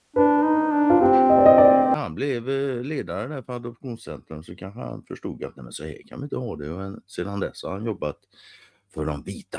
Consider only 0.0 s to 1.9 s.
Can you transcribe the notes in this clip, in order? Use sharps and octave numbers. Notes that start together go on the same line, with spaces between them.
D4 B4
D#4
D4
F4
C4 G4
D#5
D5
D#5
D5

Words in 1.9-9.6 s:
han blev eh, ledare där för Adoptionscentrum så kanske han förstod att nej, men så här kan vi inte ha det. Och sedan dess har han jobbat för de vita